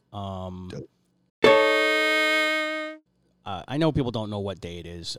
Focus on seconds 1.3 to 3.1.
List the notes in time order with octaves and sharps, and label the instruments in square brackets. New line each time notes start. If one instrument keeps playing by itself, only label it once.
[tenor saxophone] D#4 [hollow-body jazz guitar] A4 C#5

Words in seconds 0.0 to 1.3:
Um, Dope.